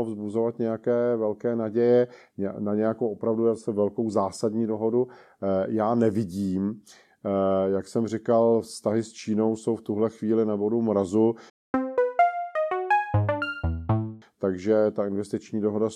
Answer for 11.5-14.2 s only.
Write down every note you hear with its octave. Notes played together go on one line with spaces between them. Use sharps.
C4
B4
F5
D#5
F#4
G#5
G#2
D4
F6
E2
A2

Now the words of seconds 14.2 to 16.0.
takže ta investiční dohoda s